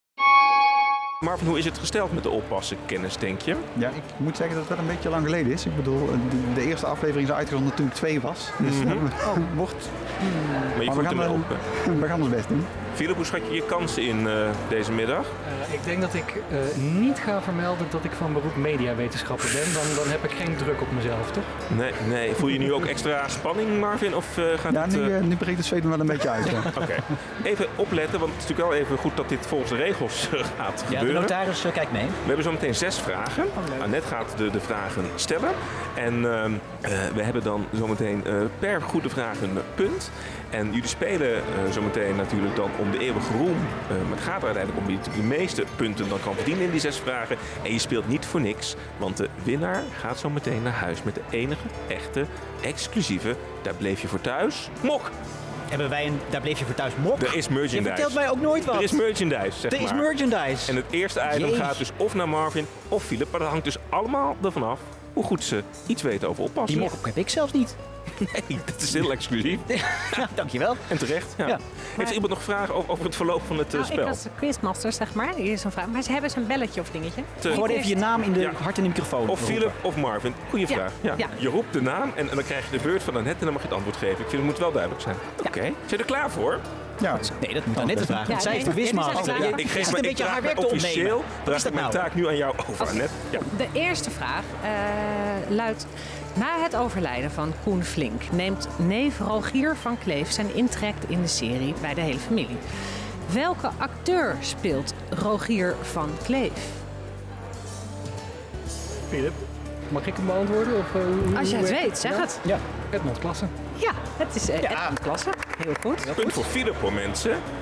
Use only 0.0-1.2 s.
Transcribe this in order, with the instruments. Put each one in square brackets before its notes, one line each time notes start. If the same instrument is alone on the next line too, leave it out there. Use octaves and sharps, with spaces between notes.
[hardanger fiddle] G#5 C#6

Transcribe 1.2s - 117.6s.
Marvin, hoe is het gesteld met de oppassen kennis, denk je? Ja, ik moet zeggen dat het wel een beetje lang geleden is. Ik bedoel, de, de eerste aflevering is uitgezonden toen ik twee was. Dus Mhm. dat wordt... Maar je we voert gaan, hem wel- op. we gaan ons best doen. Philip, hoe schat je je kansen in eh, deze middag? Eh, ik denk dat ik eh, niet ga vermelden dat ik van beroep mediawetenschapper ben. Dan, dan heb ik geen druk op mezelf, toch? Nee, nee. Voel je nu ook extra spanning, Marvin? Of eh, gaat Ja, het... nu, eh, eh, nu breekt het zweet er wel een beetje uit. ja. Oké. Even opletten, want het is natuurlijk wel even goed dat dit volgens de regels eh, gaat Ja, de gebeuren. notaris eh, kijkt mee. We hebben zo meteen zes vragen. Annette gaat de, de vragen stellen. En ehm, eh, we hebben dan zometeen eh per goede vraag een punt. En jullie spelen zometeen natuurlijk dan om de eeuwige roem. Eh, maar het gaat er uiteindelijk om wie de meeste punten dan kan verdienen in die zes vragen. En je speelt niet voor niks, want de winnaar gaat zo meteen naar huis met de enige, echte, exclusieve, daar bleef je voor thuis, mok. Hebben wij een Daar bleef je voor thuis mok? Er is merchandise. Je vertelt mij ook nooit wat. Er is merchandise, zeg Er is maar. merchandise. En het eerste item Jeetje. gaat dus of naar Marvin of Philip. Maar dat hangt dus allemaal ervan af hoe goed ze iets weten over oppassen. Die mok heb ik zelfs niet. Nee, dat is heel exclusief. Dankjewel. En terecht. Ja. Ja. Heeft iemand nog vragen over, over het verloop van het eh, Nou, ik spel? als quizmaster, zeg maar. Hier is een vraag. Maar ze hebben zo'n belletje of dingetje. Te- Gewoon even je naam in de Ja. hart in de microfoon. Of Philip of Marvin. Goeie Ja, vraag. Ja. ja. Je roept de naam en, en dan krijg je de beurt van Annette en dan mag je het antwoord geven. Ik vind het moet wel duidelijk zijn. Oké. Zijn je er klaar voor? Ja. Nee, dat moet dan net de vraag. Ja, Want zij is de Je Ik geef een ik beetje haar werk officieel draag ik dat mijn nou? taak nu aan jou over, Annette. Ja. De eerste vraag eh, luidt... Na het overlijden van Koen Flink neemt neef Rogier van Kleef zijn intrek in de serie bij de hele familie. Welke acteur speelt Rogier van Kleef? Philip, mag ik hem beantwoorden? Of, eh, Als je hoe het weet, zeg Ja? het. Ja, Edmond Klassen. Ja, het is eh, Edmund Klasse. Heel goed. Punt voor Philip voor mensen.